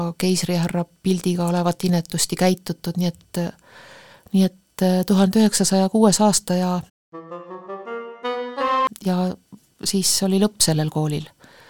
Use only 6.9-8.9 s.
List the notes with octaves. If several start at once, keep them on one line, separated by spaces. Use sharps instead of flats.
E3
F3
F#3
G3
A#3
B3
C#4
C4 C6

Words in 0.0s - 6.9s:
keisrihärra pildiga olevat inetusti käitutud, nii et nii et äh, tuhande üheksasaja kuues aasta ja,